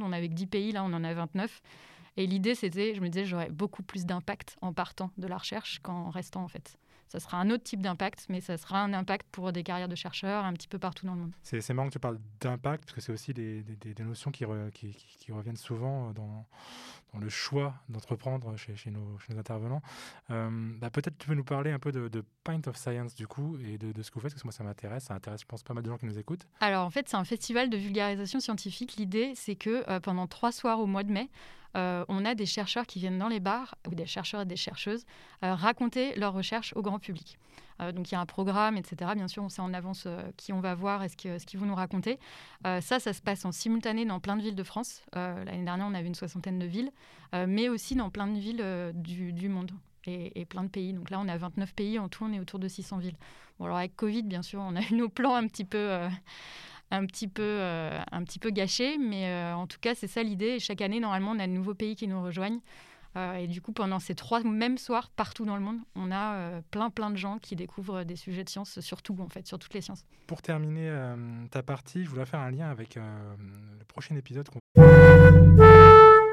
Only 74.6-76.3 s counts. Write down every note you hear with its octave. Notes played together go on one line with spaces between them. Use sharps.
F#1 D3 E3 B4
A4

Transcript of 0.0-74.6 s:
On avait que 10 pays, là, on en a 29. Et l'idée, c'était, je me disais, j'aurais beaucoup plus d'impact en partant de la recherche qu'en restant, en fait ça sera un autre type d'impact, mais ça sera un impact pour des carrières de chercheurs un petit peu partout dans le monde. C'est marrant que tu parles d'impact, parce que c'est aussi des, des, notions qui, qui, qui, reviennent souvent dans, dans le choix d'entreprendre chez, chez, nos, chez, nos, intervenants. Euh, bah, peut-être tu peux nous parler un peu de, de, Pint of Science, du coup, et de, ce que vous faites, parce que moi, ça m'intéresse. Ça intéresse, je pense, pas mal de gens qui nous écoutent. Alors, en fait, c'est un festival de vulgarisation scientifique. L'idée, c'est que euh, pendant trois soirs au mois de mai, euh, on a des chercheurs qui viennent dans les bars, ou des chercheurs et des chercheuses, euh, raconter leurs recherches au grand public. Euh, donc il y a un programme, etc. Bien sûr, on sait en avance qui on va voir et ce qu'ils vont nous raconter. ça, ça se passe en simultané dans plein de villes de France. L'année dernière, on avait une soixantaine de villes, mais aussi dans plein de villes du, monde. Et, plein de pays. Donc là, on a 29 pays, en tout, on est autour de 600 villes. Bon, alors avec Covid, bien sûr, on a eu nos plans un petit peu, un petit peu, euh, un petit peu gâché. Mais euh, en tout cas, c'est ça l'idée. Chaque année, normalement, on a de nouveaux pays qui nous rejoignent. Euh, et du coup, pendant ces trois mêmes soirs, partout dans le monde, on a euh, plein, plein de gens qui découvrent des sujets de science, sur tout, en fait, sur toutes les sciences. Pour terminer euh, ta partie, je voudrais faire un lien avec le prochain épisode qu'on